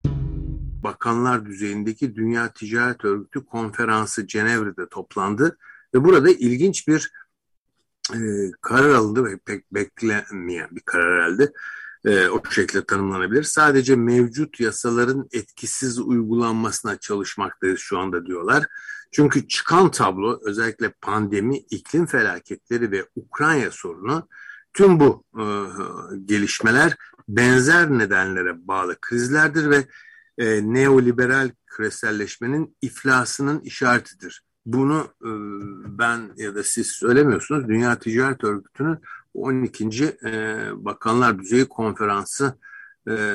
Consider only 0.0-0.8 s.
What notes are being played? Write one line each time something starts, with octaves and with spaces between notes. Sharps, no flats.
F1 C#2 C3 D#3 E3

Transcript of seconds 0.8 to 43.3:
bakanlar düzeyindeki Dünya Ticaret Örgütü konferansı Cenevre'de toplandı ve burada ilginç bir e, karar alındı ve pek beklenmeyen bir karar aldı. E, o şekilde tanımlanabilir. Sadece mevcut yasaların etkisiz uygulanmasına çalışmaktayız şu anda diyorlar. Çünkü çıkan tablo özellikle pandemi, iklim felaketleri ve Ukrayna sorunu tüm bu e, gelişmeler benzer nedenlere bağlı krizlerdir ve e, neoliberal küreselleşmenin iflasının işaretidir. Bunu e, ben ya da siz söylemiyorsunuz. Dünya Ticaret Örgütü'nün 12. E, Bakanlar Düzeyi Konferansı e,